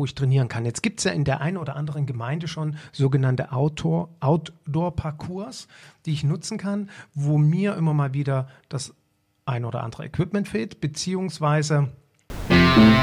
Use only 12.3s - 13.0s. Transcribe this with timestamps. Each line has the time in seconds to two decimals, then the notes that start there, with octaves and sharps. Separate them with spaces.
12.50 F2 C3
12.76 A2